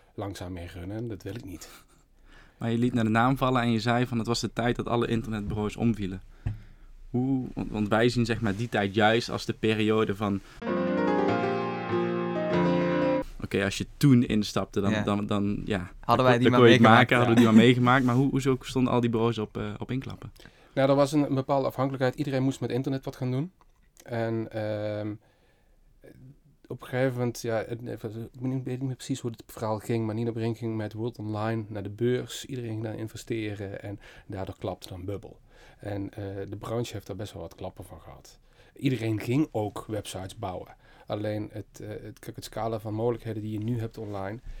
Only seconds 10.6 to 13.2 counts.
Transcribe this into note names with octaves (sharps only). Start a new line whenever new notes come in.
A#3
G2 F3 C4
C4
D4
A#4
G#4
G4
A#2 F3 F4
G4
A#2 F3
D#4
F2 D3 F3
C4
C4
D4
C4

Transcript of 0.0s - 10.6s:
langzaam mee runnen. Dat wil ik niet. Maar je liet naar de naam vallen en je zei van het was de tijd dat alle internetbureaus omvielen. Hoe, want, wij zien zeg maar die tijd juist als de periode van...